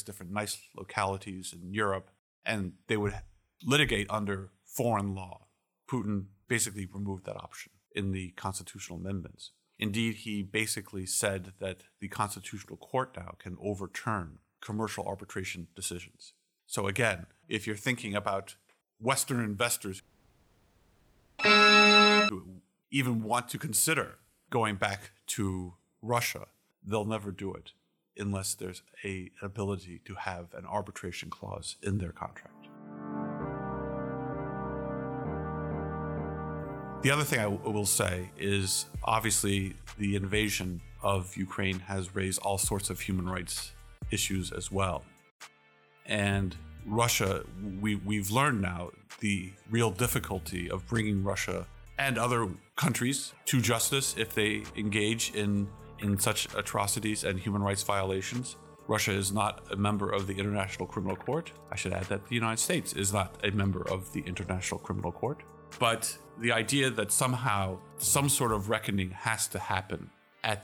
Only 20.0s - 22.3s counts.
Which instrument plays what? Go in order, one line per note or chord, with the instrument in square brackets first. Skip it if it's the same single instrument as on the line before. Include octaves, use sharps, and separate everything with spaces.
[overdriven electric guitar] G#3 [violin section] E6